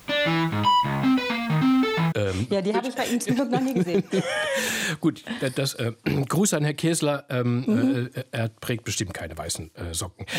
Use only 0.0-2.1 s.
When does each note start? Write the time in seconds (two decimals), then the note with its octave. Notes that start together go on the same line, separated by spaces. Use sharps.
0.09 D4
0.26 E3
0.52 G#2
0.65 B5
0.84 C#2
1.03 C4
1.18 B4
1.30 A#3
1.50 D#3
1.61 C4
1.83 A4
1.97 E3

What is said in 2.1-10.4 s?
Ähm, ja, die habe ich bei ihm zum Glück noch nie gesehen. Gut, das, äh, Gruß an Herr Käsler. Ähm, mhm. äh, er trägt bestimmt keine weißen äh, Socken.